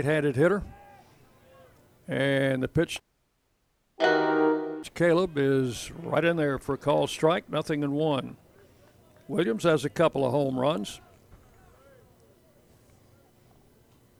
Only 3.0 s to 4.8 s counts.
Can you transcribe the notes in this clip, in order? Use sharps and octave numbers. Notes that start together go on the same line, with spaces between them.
D#3 E3 D#4 E4 F#4 G4 A#4